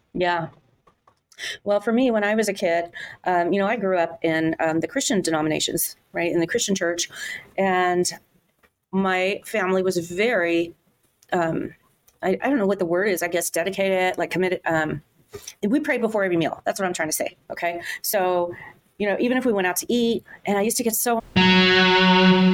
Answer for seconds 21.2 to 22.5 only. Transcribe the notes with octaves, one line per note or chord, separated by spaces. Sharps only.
F#3